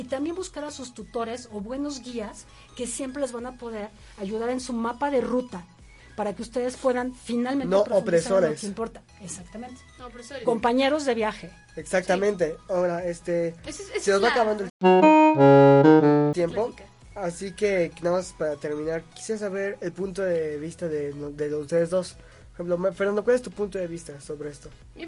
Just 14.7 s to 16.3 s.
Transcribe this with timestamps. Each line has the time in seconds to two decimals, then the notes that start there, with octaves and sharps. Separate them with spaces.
14.83 F#3
15.02 D#4
15.37 C#3
15.83 D#3
16.01 D3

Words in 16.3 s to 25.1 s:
tiempo. plática. Así que, nada más para terminar, quisiera saber el punto de vista de, de ustedes dos. Por ejemplo, Fernando, ¿cuál es tu punto de vista sobre esto? Mi